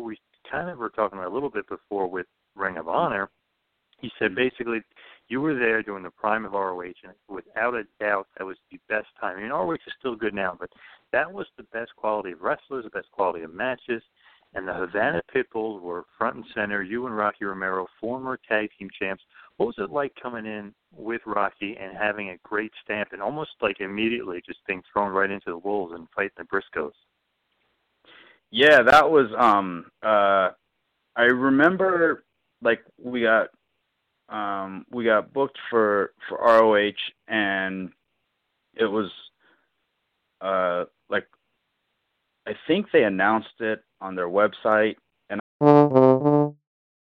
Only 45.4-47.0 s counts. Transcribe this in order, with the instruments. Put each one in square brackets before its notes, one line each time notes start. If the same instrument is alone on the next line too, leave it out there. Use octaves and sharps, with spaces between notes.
[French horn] D3
C3
D3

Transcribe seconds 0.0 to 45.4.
we kind of were talking about a little bit before with Ring of Honor, he said mm-hmm. basically you were there during the prime of ROH, and without a doubt, that was the best time. I mean, ROH is still good now, but that was the best quality of wrestlers, the best quality of matches, and the Havana Pitbulls were front and center. You and Rocky Romero, former tag team champs. What was it like coming in with Rocky and having a great stamp, and almost like immediately just being thrown right into the wolves and fighting the Briscoes? Yeah, that was um uh I remember like we got um we got booked for for ROH and it was uh like I think they announced it on their website and